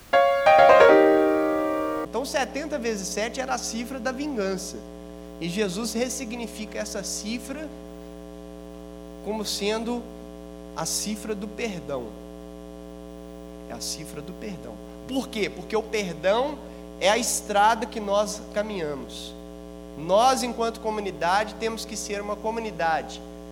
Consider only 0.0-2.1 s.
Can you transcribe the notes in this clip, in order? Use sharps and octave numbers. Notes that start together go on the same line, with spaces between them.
C#5 F5
D#5 G5
C#5 F5
C5 D#5
A#4 C#5
D#4 G4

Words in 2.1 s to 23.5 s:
Então, setenta vezes sete era a cifra da vingança. E Jesus ressignifica essa cifra como sendo a cifra do perdão. É a cifra do perdão. Por quê? Porque o perdão é a estrada que nós caminhamos. Nós, enquanto comunidade, temos que ser uma comunidade